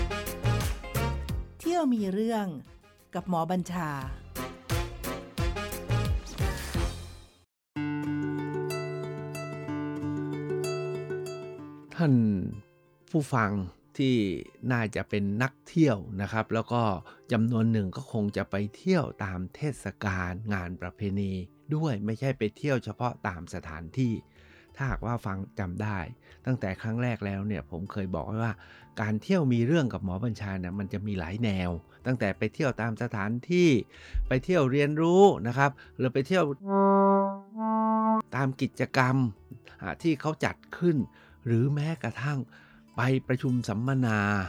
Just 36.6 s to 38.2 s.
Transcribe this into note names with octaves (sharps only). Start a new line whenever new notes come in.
G3
A3